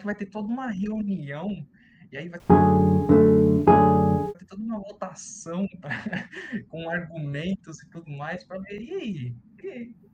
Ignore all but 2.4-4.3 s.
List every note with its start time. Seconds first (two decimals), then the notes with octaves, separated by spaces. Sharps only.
2.50 F#2 D3 A3 G#4
3.09 F#2 D3 A3
3.67 F#2 D3 A3 G#4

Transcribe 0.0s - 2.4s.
que vai ter toda uma reunião, e aí vai